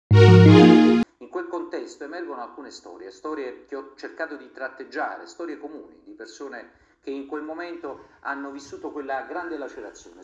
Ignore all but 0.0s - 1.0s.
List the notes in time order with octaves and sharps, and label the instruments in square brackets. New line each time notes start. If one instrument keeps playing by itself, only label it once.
[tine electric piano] G#2 [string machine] F#4 A#4
[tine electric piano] F3
[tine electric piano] D#4 [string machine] F4 G#4
[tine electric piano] A#3